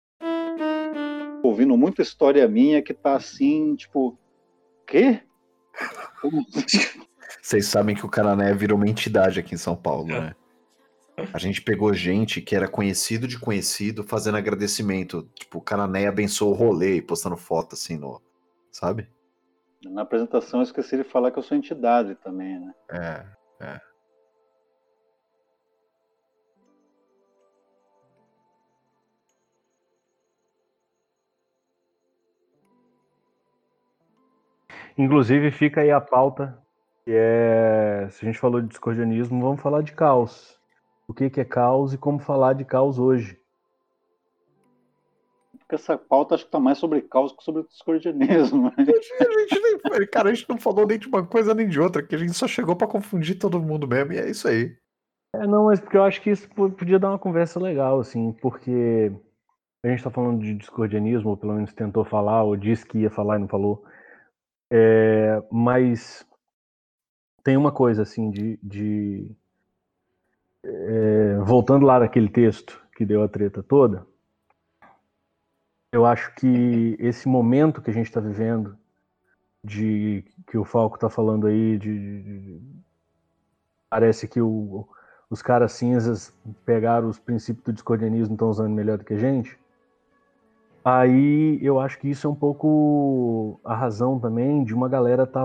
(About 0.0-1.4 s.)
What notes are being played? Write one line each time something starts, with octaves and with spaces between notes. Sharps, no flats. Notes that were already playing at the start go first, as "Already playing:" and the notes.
E4
D#4
D4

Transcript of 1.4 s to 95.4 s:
ouvindo muita história minha que tá assim, tipo. Quê? Como- Vocês sabem que o Canané virou uma entidade aqui em São Paulo, É. né? A gente pegou gente que era conhecido de conhecido fazendo agradecimento. Tipo, o Canané abençoou o rolê e postando foto assim no. Sabe? Na apresentação eu esqueci de falar que eu sou entidade também, né? É. Inclusive, fica aí a pauta, que é. Se a gente falou de discordianismo, vamos falar de caos. O que, que é caos e como falar de caos hoje. Porque essa pauta acho que tá mais sobre caos que sobre discordianismo. né? A gente nem, cara, a gente não falou nem de uma coisa nem de outra, que a gente só chegou pra confundir todo mundo mesmo, e é isso aí. É, não, mas porque eu acho que isso po- podia dar uma conversa legal, assim, porque a gente tá falando de discordianismo, ou pelo menos tentou falar, ou disse que ia falar e não falou. É, mas tem uma coisa, assim, de. de é, voltando lá naquele texto que deu a treta toda, eu acho que esse momento que a gente está vivendo, de que o Falco está falando aí, de, de- parece que o, os caras cinzas pegaram os princípios do discordianismo e estão usando melhor do que a gente. Aí eu acho que isso é um pouco a razão também de uma galera estar